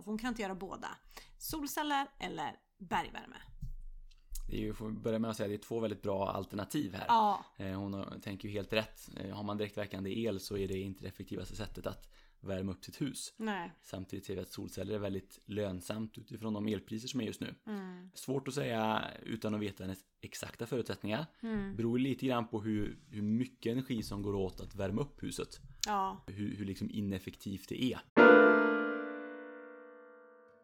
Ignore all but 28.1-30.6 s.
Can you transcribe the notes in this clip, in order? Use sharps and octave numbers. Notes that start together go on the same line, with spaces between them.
A3 A#3 D4 F4 A#4 B4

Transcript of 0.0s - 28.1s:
För hon kan inte göra båda. Solceller eller bergvärme? Det är ju, får börja med att säga, det är två väldigt bra alternativ här. Ja. Eh, Hon har- tänker ju helt rätt. Eh, Har man direktverkande el så är det inte det effektivaste sättet att värma upp sitt hus. Nej. Samtidigt ser vi att solceller är väldigt lönsamt utifrån de elpriser som är just nu. Mm. Svårt att säga utan att veta hennes exakta förutsättningar. Mm. Beror lite grann på hur, hur mycket energi som går åt att värma upp huset. Ja. Hur, hur liksom ineffektivt det är.